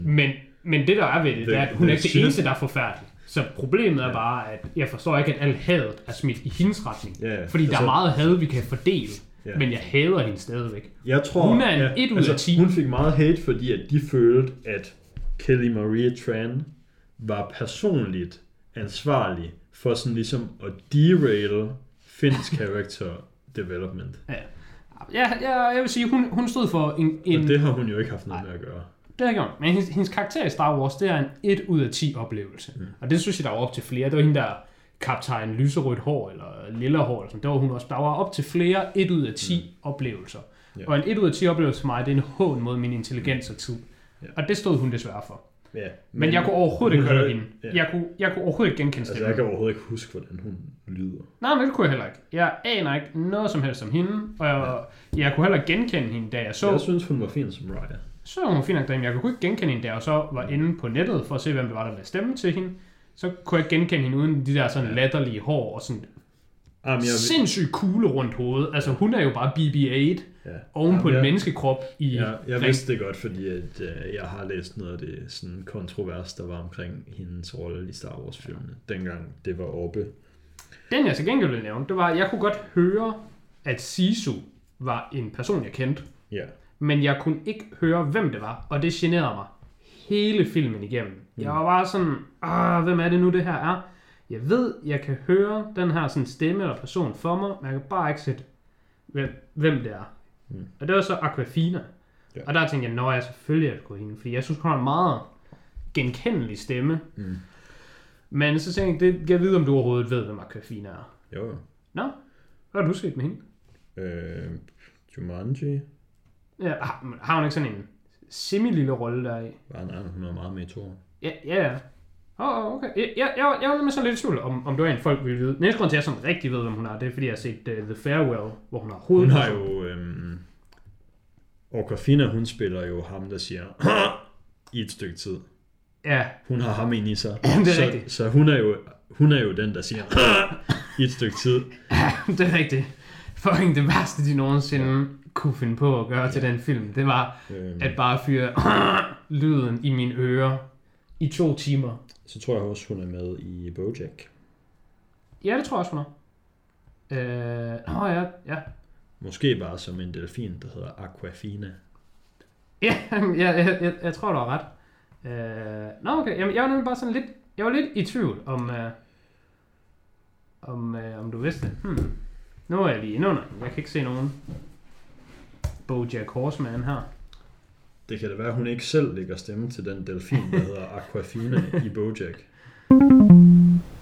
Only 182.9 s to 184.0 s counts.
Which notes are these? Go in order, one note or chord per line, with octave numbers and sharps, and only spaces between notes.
C4
C#4
C4
G#3
F3